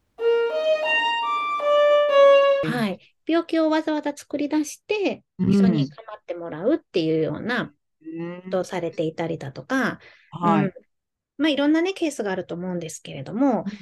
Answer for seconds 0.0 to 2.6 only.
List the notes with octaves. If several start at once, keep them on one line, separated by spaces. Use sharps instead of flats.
A#4
D#5
A#5
D6
D5
C#5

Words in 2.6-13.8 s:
はい。病気をわざわざ作り出して、うん人に構ってもらうっていうようなうんことをされていたりだとか、うんはい。まあ、いろんなね、ケースがあると思うんですけれども、